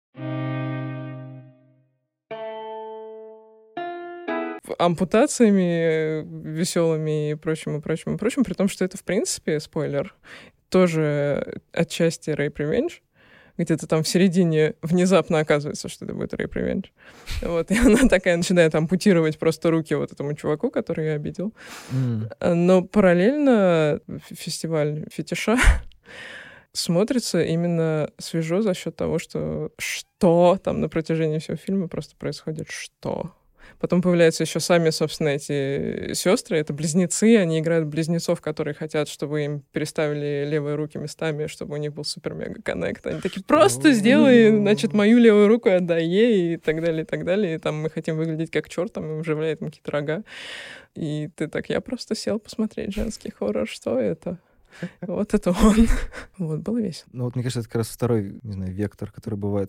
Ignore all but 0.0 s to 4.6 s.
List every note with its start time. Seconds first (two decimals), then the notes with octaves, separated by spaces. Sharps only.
0.17 C3 D#4
2.31 A3
3.77 F4
4.27 B3 E4 G#4 A4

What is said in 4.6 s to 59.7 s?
ампутациями веселыми и прочим, и прочим, и прочим, при том, что это, в принципе, спойлер, тоже отчасти Rape Revenge, где-то там в середине внезапно оказывается, что это будет rape revenge. Вот, и она такая начинает ампутировать просто руки вот этому чуваку, который ее обидел. М. Но параллельно фестиваль фетиша смотрится именно свежо за счет того, что что там на протяжении всего фильма просто происходит, что. Потом появляются еще сами, собственно, эти сестры. Это близнецы. Они играют близнецов, которые хотят, чтобы им переставили левые руки местами, чтобы у них был супер-мега-коннект. Они такие, просто сделай, значит, мою левую руку отдай ей, и так далее, и так далее. И там мы хотим выглядеть как черт, там и вживляет им какие-то рога. И ты так, я просто сел посмотреть женский хоррор, что это? Вот это он. Вот, было весело. Ну вот мне кажется, это как раз второй, не знаю, вектор, который бывает.